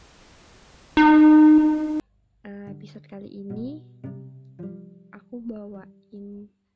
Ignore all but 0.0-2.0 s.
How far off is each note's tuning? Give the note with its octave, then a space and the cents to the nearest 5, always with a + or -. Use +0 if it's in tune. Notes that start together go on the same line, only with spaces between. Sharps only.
D#4 -25